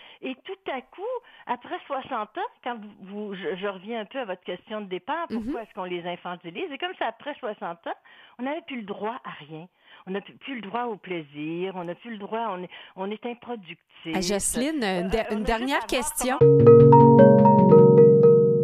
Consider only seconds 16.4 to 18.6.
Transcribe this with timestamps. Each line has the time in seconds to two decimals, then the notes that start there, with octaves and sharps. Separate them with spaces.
16.41 C#3 A#4
16.60 A#2
16.67 A#4
16.80 C#3
16.92 A#5
17.00 A#3
17.18 G#3 C#5
17.38 G#3
17.45 A#5
17.58 F#3
17.69 D#3 A#4
17.78 C#3
17.98 A#4
18.23 A#4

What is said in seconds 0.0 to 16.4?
Et tout à coup, après 60 ans, quand vous, je, reviens un peu à votre question de départ, pourquoi mm-hmm. est-ce qu'on les infantilise? Et comme ça, après 60 ans, on n'avait plus le droit à rien on n'a plus le droit au plaisir, on n'a plus le droit, on est, on est improductif. Ah, Jocelyne, une, euh, dernière question.